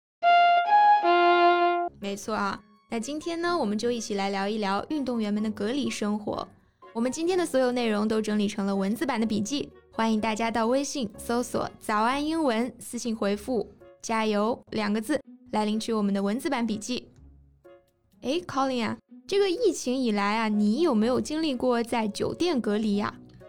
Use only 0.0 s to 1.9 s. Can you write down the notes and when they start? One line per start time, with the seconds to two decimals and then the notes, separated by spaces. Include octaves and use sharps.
0.24 F5
0.67 G#5
1.05 F4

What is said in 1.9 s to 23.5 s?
没错啊，那今天呢，我们就一起来聊一聊运动员们的隔离生活。我们今天的所有内容都整理成了文字版的笔记，欢迎大家到微信搜索“早安英文”，私信回复“加油”两个字来领取我们的文字版笔记。诶 c o l i n 啊，这个疫情以来啊，你有没有经历过在酒店隔离呀、